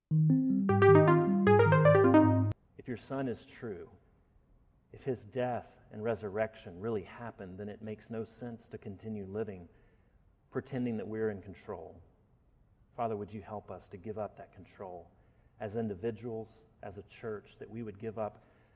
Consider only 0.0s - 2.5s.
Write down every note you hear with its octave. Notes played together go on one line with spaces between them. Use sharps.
D#3
C4
G3
G#2 G4
G4
D#3
D#4
C4 F4
G3
G#2 G#4
A#4
D#3
C5
G#2 D5
G4
C4 F4
D#4
G#2